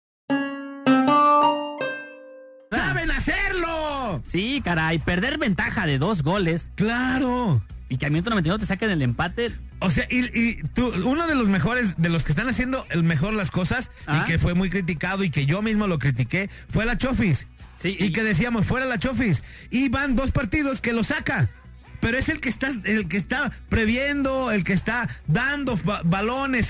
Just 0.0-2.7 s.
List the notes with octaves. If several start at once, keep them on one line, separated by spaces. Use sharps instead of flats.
C#4
C4
D4
A#5
C5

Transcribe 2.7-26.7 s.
da. saben hacerlo. Sí, caray, perder ventaja de dos goles Claro. y que al minuto 91 te saquen el empate. O sea, y, y tú, uno de los mejores, de los que están haciendo el mejor las cosas y que fue muy criticado y que yo mismo lo critiqué, fue la Chofis. Sí, y, y- que decíamos, fuera la Chofis. Y van dos partidos que lo saca. pero es el que está, el que está previendo, el que está dando ba- balones